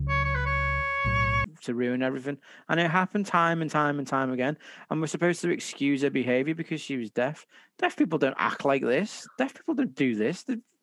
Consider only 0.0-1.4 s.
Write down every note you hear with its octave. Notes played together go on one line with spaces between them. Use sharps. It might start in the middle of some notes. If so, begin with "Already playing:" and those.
Already playing: C#2 C#3 F#3
C#5
C#5
B4
C#5
B1 A2 F#3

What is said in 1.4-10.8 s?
to ruin everything. And it happened time and time and time again. And we're supposed to excuse her behavior because she was deaf. Deaf people don't act like this. Deaf people don't do this.